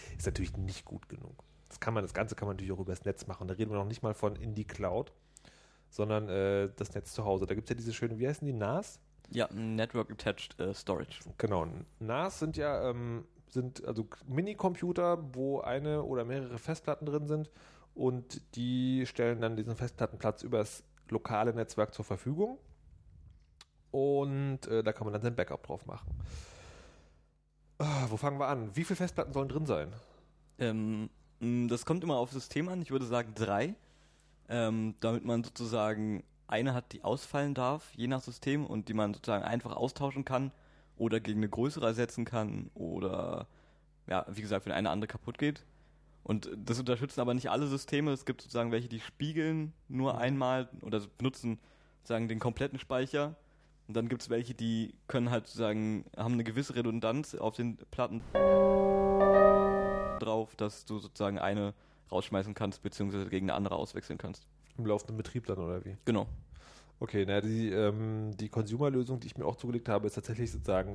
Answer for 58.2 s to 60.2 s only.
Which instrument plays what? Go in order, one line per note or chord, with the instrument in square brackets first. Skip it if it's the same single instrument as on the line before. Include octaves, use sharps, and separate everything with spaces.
[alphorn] G3 [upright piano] C#5
[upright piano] D5
D#5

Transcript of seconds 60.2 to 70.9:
drauf, dass du sozusagen eine rausschmeißen kannst, beziehungsweise gegen eine andere auswechseln kannst. Im laufenden Betrieb dann, oder wie? Genau. Okay, naja, die, ähm, die Consumer-Lösung, die ich mir auch zugelegt habe, ist tatsächlich sozusagen,